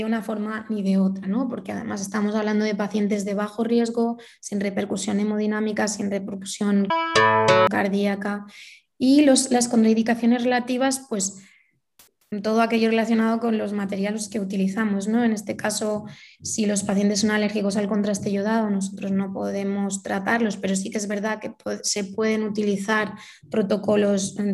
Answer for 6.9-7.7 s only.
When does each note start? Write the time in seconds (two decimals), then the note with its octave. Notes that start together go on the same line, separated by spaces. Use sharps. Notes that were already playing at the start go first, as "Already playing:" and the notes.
Already playing: E4
7.16 A2
7.48 F#3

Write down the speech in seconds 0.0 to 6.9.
de una forma ni de otra, ¿no? porque además estamos hablando de pacientes de bajo riesgo, sin repercusión hemodinámica, sin repercusión